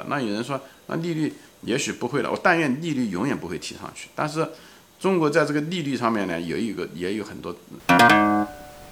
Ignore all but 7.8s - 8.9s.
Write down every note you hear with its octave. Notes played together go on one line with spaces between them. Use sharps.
F2
A#2
G#2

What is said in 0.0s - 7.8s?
那有人说，那利率也许不会了，我但愿利率永远不会提上去。但是中国在这个利率上面呢，有一个也有很多，